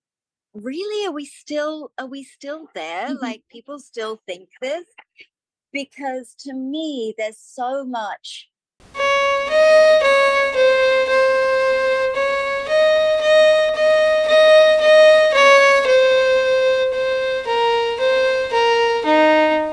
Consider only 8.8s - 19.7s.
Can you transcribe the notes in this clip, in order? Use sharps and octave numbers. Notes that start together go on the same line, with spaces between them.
C#5
D#5
C#5
C5
C5
C#5
D#5
D#5
D#5
D#5
D#5
C#5
C5
C5
A#4
C5
A#4
D#4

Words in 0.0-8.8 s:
really are we still are we still there mm-hmm. like people still think this because to me there's so much